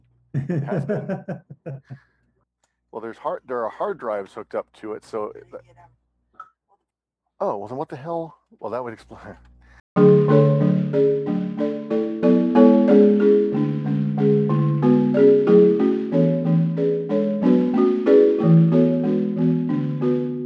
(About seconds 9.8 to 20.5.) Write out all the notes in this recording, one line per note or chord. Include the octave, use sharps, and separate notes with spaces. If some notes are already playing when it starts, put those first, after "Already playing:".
D3 F#3 A3 D4 G#4
D3 A3 D4 A4 C#5
F#3 A3 D4
C#4 G#4 D5
F#3 A3 D4
A3 D4 A4 D5
A3 E4 A4 D5
F#3 B3 E4 A4 D5
G#3 B3 E4 A4 C#5
G#3 C#4 G#4 D5
C#4 E4 G#4
D3 A3 D4
D3 G#3 C#4
D3 G#3 C#4 G#4
D3 A3 E4
G#3 B3 F#4 B4
C#4 G#4 D5
F#3 A3 E4 G#4
A3 C#4 F#4
E3 B3 D4 A4 C#5
E3 A3 D4
C#4 G#4 B4 D5
G#3 D4 A4 C#5
F#3 B3 D4 F#4 B4
A3 C#4 F#4
C#4 E4 G#4 B4 D5
E3 A3 E4
B3 F#4 A4 C#5
G#3 D4 F#4 B4
E3 B3 F#4
D3 A3 D4
B3 F#4 B4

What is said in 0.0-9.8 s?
has Well, there's hard. There are hard drives hooked up to it, so. Oh well, then what the hell? Well, that would explain.